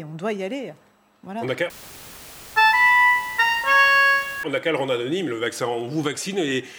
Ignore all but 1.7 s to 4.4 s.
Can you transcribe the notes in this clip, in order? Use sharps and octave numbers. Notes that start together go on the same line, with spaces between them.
A5
B5
A#5
C#5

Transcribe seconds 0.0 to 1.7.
on doit y aller. On n'a